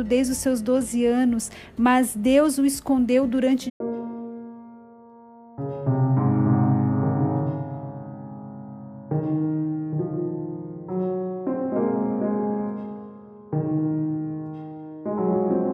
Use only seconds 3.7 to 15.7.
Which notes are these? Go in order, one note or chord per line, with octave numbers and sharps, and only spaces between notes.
A#3
C#3
C3
G#2
C3
C#3
D#3
C#3
D#3
D#3
F3
F#3
C4
G#3
A#3
G#3
D#3
G#3
F#3
F3
C4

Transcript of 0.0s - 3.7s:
desde os seus 12 anos, mas Deus o escondeu durante